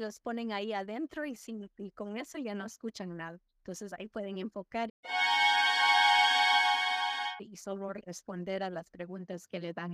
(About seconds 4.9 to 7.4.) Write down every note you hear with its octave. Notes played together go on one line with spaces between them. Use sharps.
F#5 G#5 A#5 C#6 G6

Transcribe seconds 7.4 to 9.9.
y solo responder a las preguntas que le dan